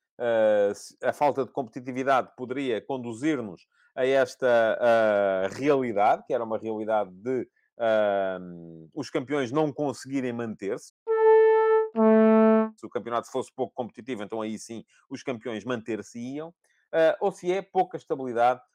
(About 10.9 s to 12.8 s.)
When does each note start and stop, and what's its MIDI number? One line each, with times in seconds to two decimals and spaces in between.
11.09 11.82 69
11.97 12.63 57